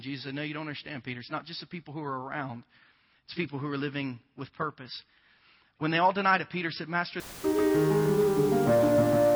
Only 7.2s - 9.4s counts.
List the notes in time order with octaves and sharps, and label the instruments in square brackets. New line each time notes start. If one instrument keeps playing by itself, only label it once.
[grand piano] D#4 [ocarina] G4
[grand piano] D#4 [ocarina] G#4
[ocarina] G4
[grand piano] D#3 [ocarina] G#4
[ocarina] G4
[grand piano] G#3
[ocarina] G#4
[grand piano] G3 [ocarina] G4
[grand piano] G3 [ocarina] G#4
[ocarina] G4
[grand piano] D3 [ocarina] G#4
[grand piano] A#3 [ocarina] G4
[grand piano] A#2 [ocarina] D5
[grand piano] D4
A#2
A#2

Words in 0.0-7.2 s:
Jesus said, No, you don't understand, Peter. It's not just the people who are around, it's people who are living with purpose. When they all denied it, Peter said, Master,